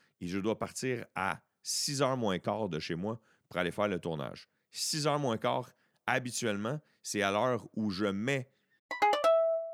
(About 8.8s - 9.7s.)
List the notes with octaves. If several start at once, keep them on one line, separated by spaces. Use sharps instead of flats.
B5
G#4
D5
E5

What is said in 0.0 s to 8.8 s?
et je dois partir à 6 h moins quart de chez moi pour aller faire le tournage. 6 heures moins quart, habituellement, c'est à l'heure où je mets